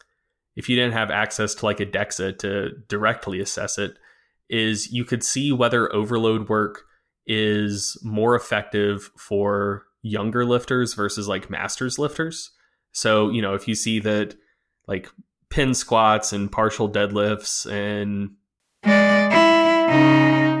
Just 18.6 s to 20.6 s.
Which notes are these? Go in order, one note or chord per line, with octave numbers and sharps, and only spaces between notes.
G#3 D5
E4
C#3 D#4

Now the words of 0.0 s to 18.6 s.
if you didn't have access to like a DEXA to directly assess it, is you could see whether overload work is more effective for younger lifters versus like masters lifters. So, you know, if you see that like pin squats and partial deadlifts and